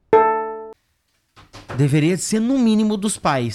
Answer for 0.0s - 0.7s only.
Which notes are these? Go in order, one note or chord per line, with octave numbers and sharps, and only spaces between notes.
A4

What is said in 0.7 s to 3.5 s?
Deveria ser no mínimo dos pais.